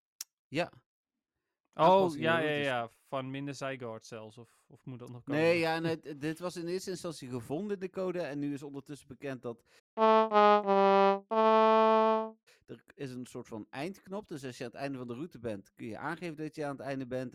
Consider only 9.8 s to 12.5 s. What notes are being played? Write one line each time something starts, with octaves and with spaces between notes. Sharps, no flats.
A3
G#3
G3
A3